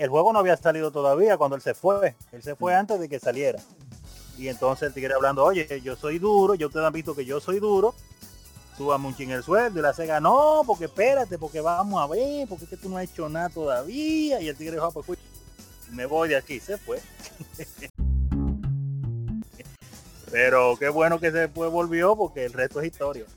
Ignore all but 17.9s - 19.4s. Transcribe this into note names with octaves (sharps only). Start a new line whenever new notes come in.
C2 D3
C#2
D2 G#3
C#3
A#2
A3